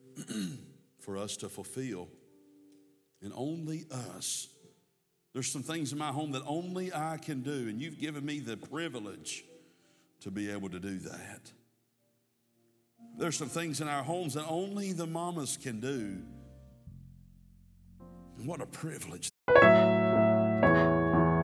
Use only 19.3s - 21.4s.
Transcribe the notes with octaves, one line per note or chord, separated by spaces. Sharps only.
B4
C#5
A2 F#3 E5
A2 F#3
E2 E3 C#5
E2 E3